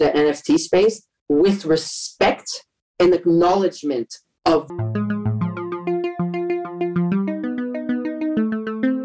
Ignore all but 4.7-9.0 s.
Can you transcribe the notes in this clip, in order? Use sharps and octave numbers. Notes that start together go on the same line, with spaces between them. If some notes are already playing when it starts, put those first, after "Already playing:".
Already playing: F3
A2
G#3
G#3
A2
F3
F3
F3
F4
F4
F3
F4
F4
F3
F4
F3
G3
D#4
B3
B3
D#4
B3
D#4
D#4
A3
A3
A3
C4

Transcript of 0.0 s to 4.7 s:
the NFT space with respect and acknowledgement of